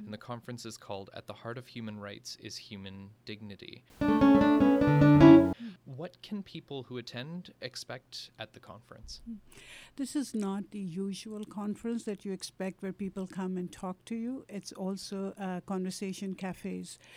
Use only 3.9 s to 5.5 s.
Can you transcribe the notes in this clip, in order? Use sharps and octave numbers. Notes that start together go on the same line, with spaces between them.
D4
A3
C#4
A3
D4
B3 C#4
D4
D3
D4
F#2
C#4 E4